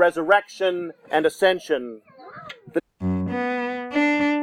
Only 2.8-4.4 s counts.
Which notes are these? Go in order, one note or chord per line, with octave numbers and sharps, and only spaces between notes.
F#2
B3
D4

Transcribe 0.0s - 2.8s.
resurrection and ascension, the